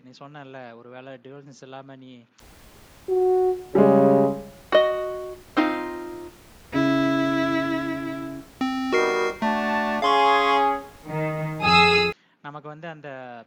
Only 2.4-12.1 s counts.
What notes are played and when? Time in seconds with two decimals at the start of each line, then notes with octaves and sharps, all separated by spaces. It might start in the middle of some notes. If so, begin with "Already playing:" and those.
3.09 F#4
3.75 C#3 G3 G#3
4.72 F#4 D#5
5.57 C4 D#4 F4
6.74 C#3 E4
8.61 C4
8.93 G3 B3 D#4 F#4 A#4 C7
9.42 A3 D4 F#4 A5
10.02 C#4 G#4 F5 C6 C#6
11.06 D#3
11.61 F2 G#4 D#6 E6